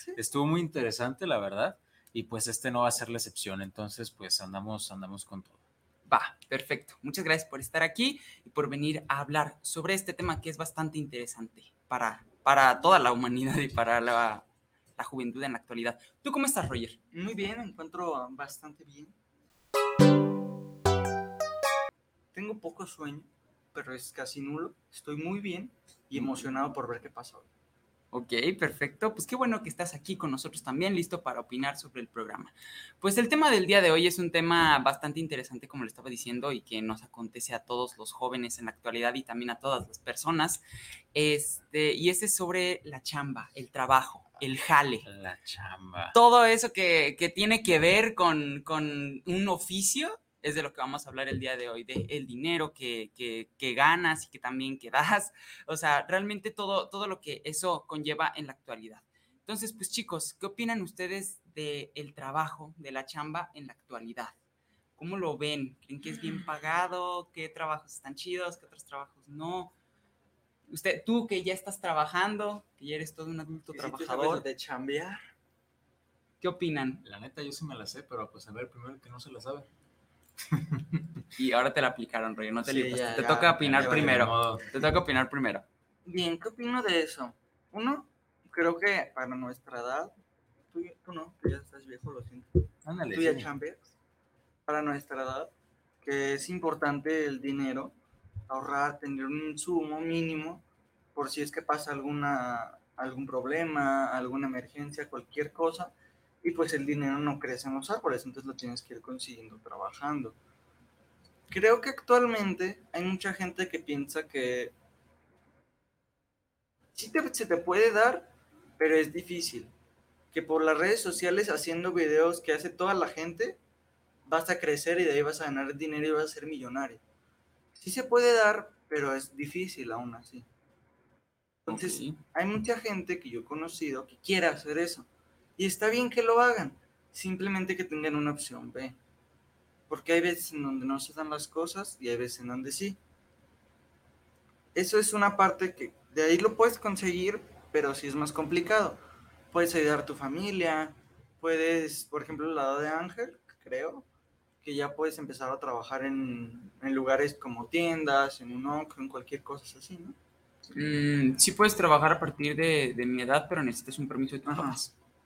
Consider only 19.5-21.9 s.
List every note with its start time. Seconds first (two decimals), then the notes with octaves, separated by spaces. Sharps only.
19.74 G#4 C#5 B5 D#6 E6
19.99 D3 G3 D4 G4 B4 C5
20.85 F#2 G4 B4 E5 F#5
21.05 G5
21.40 D#5
21.63 C#5 D#5 G#5 C#6 D6 A#6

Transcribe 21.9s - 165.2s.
Tengo poco sueño, pero es casi nulo. Estoy muy bien y emocionado por ver qué pasa hoy. Ok, perfecto. Pues qué bueno que estás aquí con nosotros también, listo para opinar sobre el programa. Pues el tema del día de hoy es un tema bastante interesante, como le estaba diciendo, y que nos acontece a todos los jóvenes en la actualidad y también a todas las personas. Este, y ese es sobre la chamba, el trabajo el jale. La chamba. Todo eso que, tiene que ver con, un oficio es de lo que vamos a hablar el día de hoy, de el dinero que, ganas y que también que das. O sea, realmente todo, todo lo que eso conlleva en la actualidad. Entonces, pues chicos, ¿qué opinan ustedes del trabajo, de la chamba en la actualidad? ¿Cómo lo ven? ¿Creen que es bien pagado? ¿Qué trabajos están chidos? ¿Qué otros trabajos no? Usted, tú que ya estás trabajando, que ya eres todo un adulto trabajador. de chambear. ¿Qué opinan? La neta, yo sí me la sé, pero pues a ver, primero que no se la sabe. y ahora te la aplicaron, Roger, no te Te toca opinar primero. Te toca opinar primero. Bien, ¿qué opino de eso? Uno, creo que para nuestra edad, tú, no, tú ya estás viejo, lo siento. Ándale, tú ya chambeas. Para nuestra edad, que es importante el dinero ahorrar, tener un sumo mínimo por si es que pasa alguna, algún problema, alguna emergencia, cualquier cosa, y pues el dinero no crece en los árboles, entonces lo tienes que ir consiguiendo trabajando. Creo que actualmente hay mucha gente que piensa que sí se te puede dar, pero es difícil. Que por las redes sociales haciendo videos que hace toda la gente, vas a crecer y de ahí vas a ganar dinero y vas a ser millonario sí se puede dar, pero es difícil aún así. Entonces, hay mucha gente que yo he conocido que quiere hacer eso. Y está bien que lo hagan, simplemente que tengan una opción B. Porque hay veces en donde no se dan las cosas y hay veces en donde sí. Eso es una parte que de ahí lo puedes conseguir, pero sí es más complicado. Puedes ayudar a tu familia, puedes, por ejemplo, el lado de Ángel, creo, que ya puedes empezar a trabajar en, lugares como tiendas, en un ONC, en cualquier cosa así, ¿no? Mm, sí puedes trabajar a partir de, mi edad, pero necesitas un permiso de tus papás.